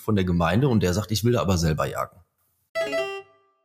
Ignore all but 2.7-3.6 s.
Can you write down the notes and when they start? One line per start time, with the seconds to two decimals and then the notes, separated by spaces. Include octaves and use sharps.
2.75 E5
2.81 G#4
2.87 C#4
2.92 E5
2.98 G4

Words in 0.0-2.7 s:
von der Gemeinde und der sagt, ich will da aber selber jagen